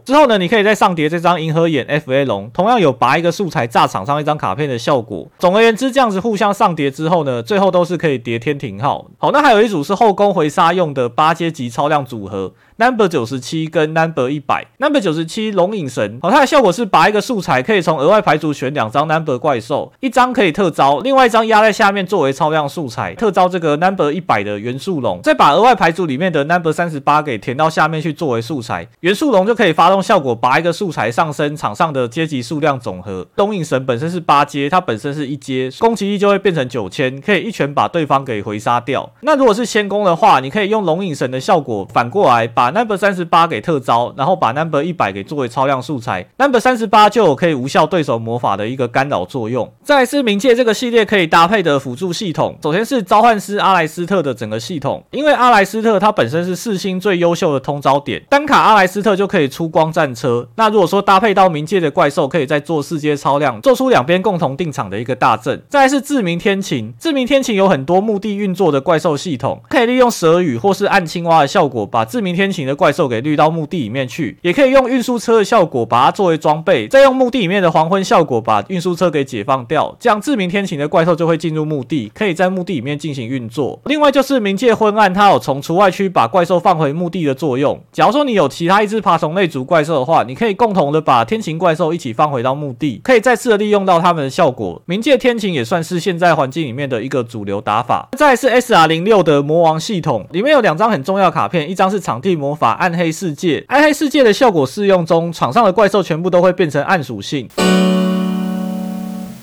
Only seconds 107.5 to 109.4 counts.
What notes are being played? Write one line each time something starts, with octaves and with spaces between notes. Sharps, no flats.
F#3 A3 D4 A#4 B4 C#5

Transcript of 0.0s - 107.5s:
之后呢，你可以再上叠这张银河眼 FA 龙，同样有拔一个素材炸场上一张卡片的效果。总而言之，这样子互相上叠之后呢，最后都是可以叠天庭号。好，那还有一组是后宫回杀用的八阶级超量组合。Number 九十七跟 Number 一百，Number 九十七龙影神，好，它的效果是拔一个素材，可以从额外牌组选两张 Number 怪兽，一张可以特招，另外一张压在下面作为超量素材，特招这个 Number 一百的元素龙，再把额外牌组里面的 Number 三十八给填到下面去作为素材，元素龙就可以发动效果，拔一个素材上升场上的阶级数量总和。龙影神本身是八阶，它本身是一阶，攻击力就会变成九千，可以一拳把对方给回杀掉。那如果是先攻的话，你可以用龙影神的效果反过来把。Number 三十八给特招，然后把 Number 一百给作为超量素材，Number 三十八就有可以无效对手魔法的一个干扰作用。再来是冥界这个系列可以搭配的辅助系统，首先是召唤师阿莱斯特的整个系统，因为阿莱斯特它本身是四星最优秀的通招点，单卡阿莱斯特就可以出光战车。那如果说搭配到冥界的怪兽，可以再做四阶超量，做出两边共同定场的一个大阵。再来是志明天晴，志明天晴有很多墓地运作的怪兽系统，可以利用蛇语或是暗青蛙的效果，把志明天晴的怪兽。给绿到墓地里面去，也可以用运输车的效果把它作为装备，再用墓地里面的黄昏效果把运输车给解放掉，这样志明天晴的怪兽就会进入墓地，可以在墓地里面进行运作。另外就是冥界昏暗，它有从除外区把怪兽放回墓地的作用。假如说你有其他一只爬虫类族怪兽的话，你可以共同的把天晴怪兽一起放回到墓地，可以再次的利用到它们的效果。冥界天晴也算是现在环境里面的一个主流打法。再来是 SR 零六的魔王系统，里面有两张很重要卡片，一张是场地魔魔法暗。黑世界，暗黑世界的效果适用中，场上的怪兽全部都会变成暗属性。